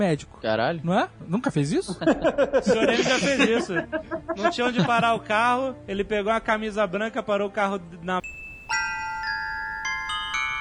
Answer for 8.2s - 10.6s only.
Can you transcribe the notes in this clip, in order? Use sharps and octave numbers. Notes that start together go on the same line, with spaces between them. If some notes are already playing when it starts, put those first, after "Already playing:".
E7
A5 A#5 F6 G6 B6 D#7
G#6 A6
C6 G#6 C7
D#6 F#7 G7
D6 E6 F#6 C#7 D7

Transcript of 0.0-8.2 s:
médico. Caralho. Não é? Nunca fez isso? O senhor M já fez isso. Não tinha onde parar o carro, ele pegou uma camisa branca, parou o carro na